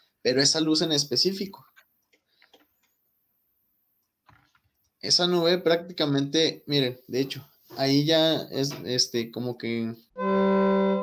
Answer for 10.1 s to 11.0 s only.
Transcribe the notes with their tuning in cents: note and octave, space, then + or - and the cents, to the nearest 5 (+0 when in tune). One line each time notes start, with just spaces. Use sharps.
G3 -15 C5 -40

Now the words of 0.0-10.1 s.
pero esa luz en específico. Esa nube prácticamente, miren, de hecho, ahí ya es este como que,